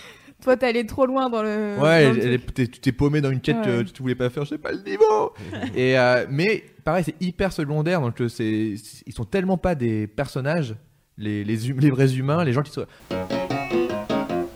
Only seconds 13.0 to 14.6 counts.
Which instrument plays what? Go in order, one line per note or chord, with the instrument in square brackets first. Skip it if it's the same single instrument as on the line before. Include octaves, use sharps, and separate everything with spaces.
[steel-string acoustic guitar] F#2
C#3 F#3 C#4
C#3 F#4
F3 B3
G#2
D#3 G#3 C#4
F2